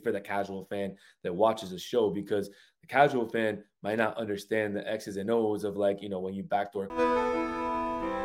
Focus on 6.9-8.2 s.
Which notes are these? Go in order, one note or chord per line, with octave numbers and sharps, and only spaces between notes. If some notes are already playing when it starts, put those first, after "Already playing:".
Already playing: B3 E4
B4
A4
B3 E4
G3 C4 E4